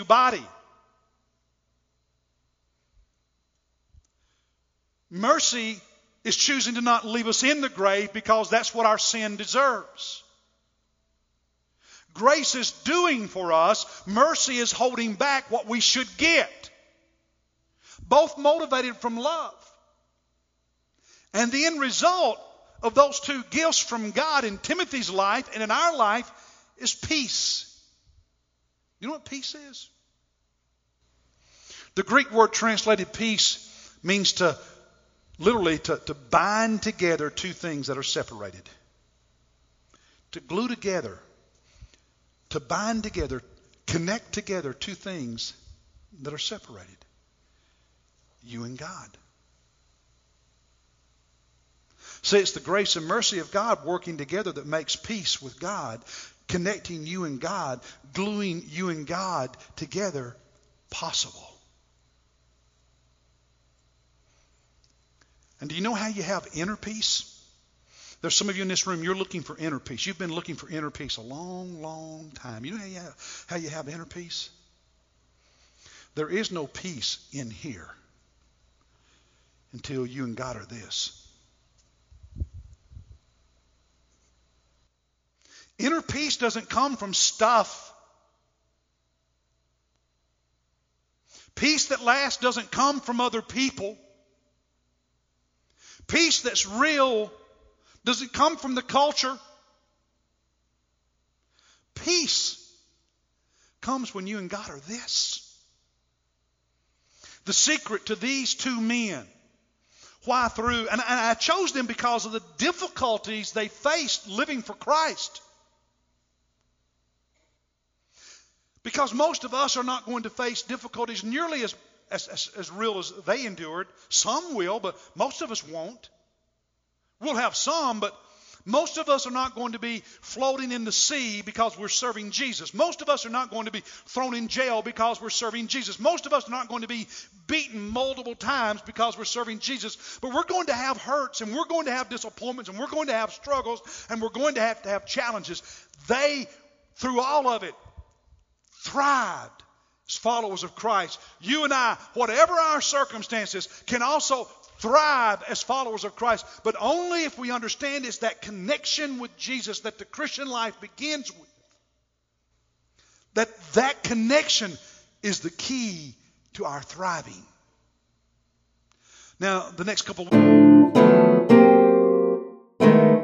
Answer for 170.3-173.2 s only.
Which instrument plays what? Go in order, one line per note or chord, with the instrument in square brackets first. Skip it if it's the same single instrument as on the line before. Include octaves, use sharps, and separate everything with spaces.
[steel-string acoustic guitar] A2 D3 F3 A3 D4
D#3 F3 F#3 A3 B3 C#4
F#3 A#3 C4 G4
D#3 G#3 A3 B3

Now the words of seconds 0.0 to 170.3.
body. Mercy is choosing to not leave us in the grave because that's what our sin deserves. Grace is doing for us, mercy is holding back what we should get both motivated from love. And the end result of those two gifts from God in Timothy's life and in our life is peace. You know what peace is? The Greek word translated peace means to literally to, to bind together two things that are separated. To glue together, to bind together, connect together two things that are separated you and God. See, it's the grace and mercy of God working together that makes peace with God, connecting you and God, gluing you and God together possible. And do you know how you have inner peace? There's some of you in this room, you're looking for inner peace. You've been looking for inner peace a long, long time. You know how you have, how you have inner peace? There is no peace in here until you and God are this. Inner peace doesn't come from stuff. Peace that lasts doesn't come from other people. Peace that's real doesn't come from the culture. Peace comes when you and God are this. The secret to these two men why through, and I chose them because of the difficulties they faced living for Christ. Because most of us are not going to face difficulties nearly as, as, as, as real as they endured. Some will, but most of us won't. We'll have some, but most of us are not going to be floating in the sea because we're serving Jesus. Most of us are not going to be thrown in jail because we're serving Jesus. Most of us are not going to be beaten multiple times because we're serving Jesus. But we're going to have hurts and we're going to have disappointments and we're going to have struggles and we're going to have to have challenges. They, through all of it, thrived as followers of Christ. You and I, whatever our circumstances, can also thrive as followers of Christ, but only if we understand it's that connection with Jesus that the Christian life begins with. That that connection is the key to our thriving. Now, the next couple of